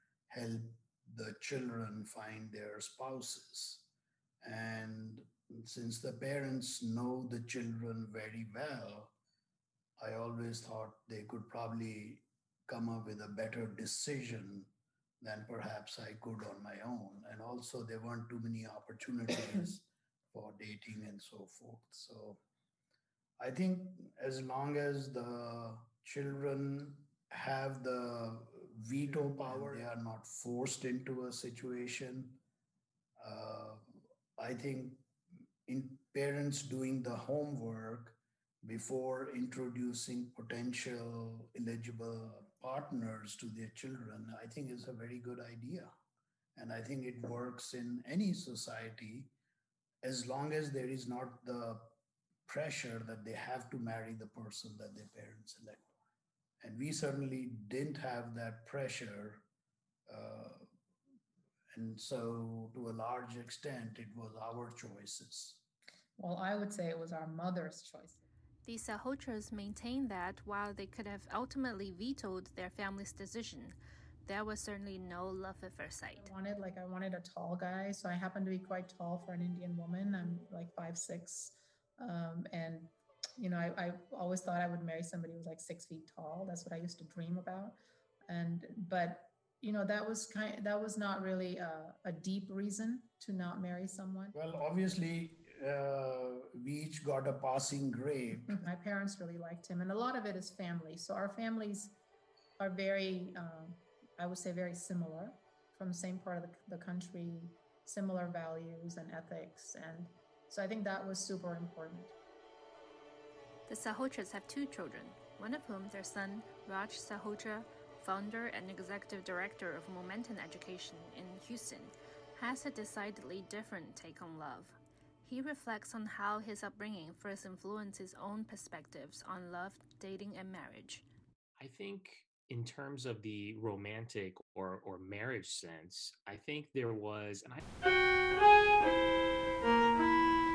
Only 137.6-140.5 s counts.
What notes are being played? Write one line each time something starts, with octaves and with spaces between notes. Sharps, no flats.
F#4 G5
G#4 G#5
E4 C5
A#3 A#4
E4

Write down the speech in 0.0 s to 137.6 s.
help the children find their spouses. And since the parents know the children very well, I always thought they could probably come up with a better decision than perhaps I could on my own. And also, there weren't too many opportunities for dating and so forth. So, I think as long as the children have the veto power, they are not forced into a situation. Uh, I think in parents doing the homework before introducing potential eligible partners to their children, I think is a very good idea. And I think it works in any society as long as there is not the pressure that they have to marry the person that their parents select. And we certainly didn't have that pressure. Uh, and so, to a large extent, it was our choices. Well, I would say it was our mother's choice. The Salhotras maintain that while they could have ultimately vetoed their family's decision, there was certainly no love at first sight. I wanted like I wanted a tall guy, so I happen to be quite tall for an Indian woman. I'm like five six, um, and you know I, I always thought I would marry somebody who was like six feet tall. That's what I used to dream about, and but you know that was kind that was not really a, a deep reason to not marry someone. Well, obviously uh, we each got a passing grade. My parents really liked him, and a lot of it is family. So our families are very, um, I would say, very similar from the same part of the, the country, similar values and ethics. And so I think that was super important. The Salhotras have two children, one of whom, their son, Raj Salhotra, founder and executive director of Momentum Education in Houston, has a decidedly different take on love. He reflects on how his upbringing first influenced his own perspectives on love, dating, and marriage. I think, in terms of the romantic or, or marriage sense, I think there was, and I